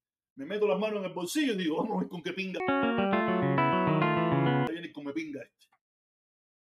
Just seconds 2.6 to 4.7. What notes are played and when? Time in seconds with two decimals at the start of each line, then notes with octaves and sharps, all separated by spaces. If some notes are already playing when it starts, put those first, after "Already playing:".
Already playing: F#4
2.68 C#4
2.83 A#3
2.98 G3
3.13 A3 F4
3.28 F#3
3.42 C#3
3.58 B3 E4
3.73 F#3
3.87 D#3
4.02 A3 F4
4.17 E3
4.32 C#3
4.46 B3